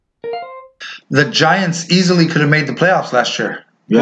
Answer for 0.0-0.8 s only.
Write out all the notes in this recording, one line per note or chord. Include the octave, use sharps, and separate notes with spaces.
A#4
F5
C5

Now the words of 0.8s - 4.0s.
the Giants easily could have made the playoffs last year Yeah.